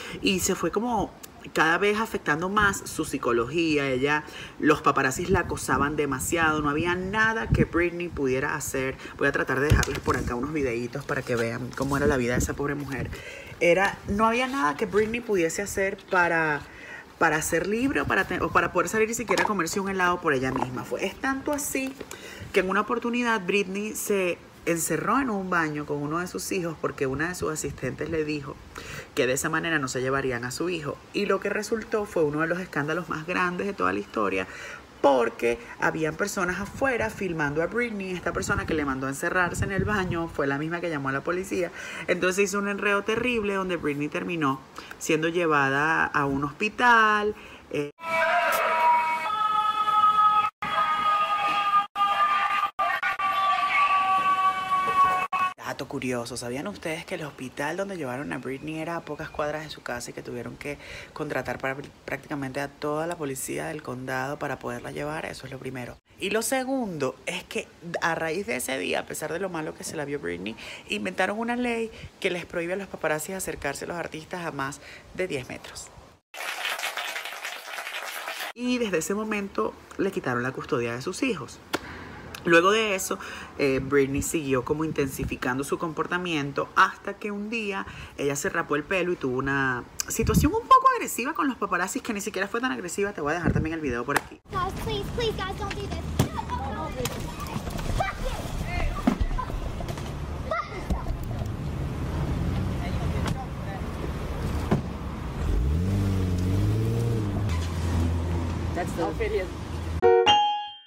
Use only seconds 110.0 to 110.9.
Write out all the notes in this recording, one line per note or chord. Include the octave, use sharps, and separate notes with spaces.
F#4 A#4
G#5 F7 G7